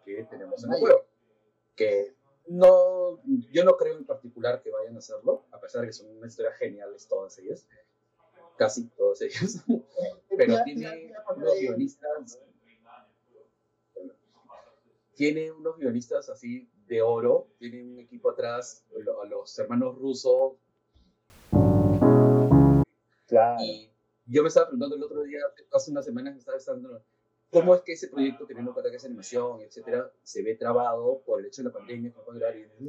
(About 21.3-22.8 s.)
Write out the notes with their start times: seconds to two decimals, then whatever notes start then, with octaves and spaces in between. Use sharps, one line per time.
21.52 A1 G2 D3 F#3
22.02 B2 G#3 C#4 E4 G#4
22.51 C#2 C#3 E3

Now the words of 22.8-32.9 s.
y yo me estaba preguntando el otro día, hace unas semanas me estaba pensando, ¿cómo es que ese proyecto, teniendo en cuenta que es animación, etcétera, se ve trabado por el hecho de la pandemia,